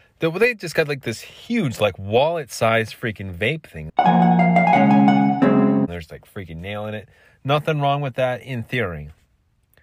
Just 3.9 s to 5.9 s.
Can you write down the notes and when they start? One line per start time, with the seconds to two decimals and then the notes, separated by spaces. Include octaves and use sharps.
3.99 F#5
4.05 F#2 F3 A#3 G#5
4.22 F#5
4.39 F5
4.56 F5
4.67 G#5
4.73 D#2 C#3 G#3 C#4 F#5
4.91 G#5
5.08 F#5
5.42 F#2 C#3 G#3 C4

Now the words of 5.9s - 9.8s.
There's like freaking nailing it. Nothing wrong with that in theory.